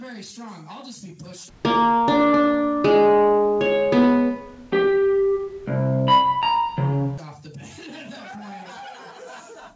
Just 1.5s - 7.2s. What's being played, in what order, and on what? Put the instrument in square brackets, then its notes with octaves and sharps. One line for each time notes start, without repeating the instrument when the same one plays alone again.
[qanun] A#3
D4
D4
G#3
C#5
B3
[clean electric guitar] G4
C2
B5
A#5
C#3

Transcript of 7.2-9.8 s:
off the bed at that